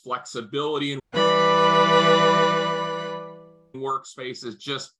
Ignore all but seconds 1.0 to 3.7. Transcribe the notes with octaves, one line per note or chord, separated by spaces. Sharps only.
E3 G3 B4 D5 B5 F#6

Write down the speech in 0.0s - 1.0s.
flexibility in